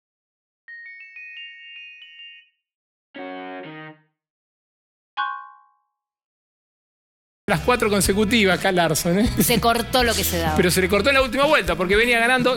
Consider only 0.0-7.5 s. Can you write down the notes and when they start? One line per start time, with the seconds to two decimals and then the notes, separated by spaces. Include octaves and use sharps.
0.68 A#6
0.86 C#7
1.00 E7
1.16 D#7
1.37 F7
1.76 D#7
2.02 F#7
2.19 F7
3.16 C#4 F#4
3.65 D#3
5.17 G#5 C6 C#6 F#6 G6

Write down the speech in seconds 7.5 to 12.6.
las cuatro consecutivas Kyle Larson. ¿eh? Se cortó lo que se daba. Pero se le cortó en la última vuelta porque venía ganando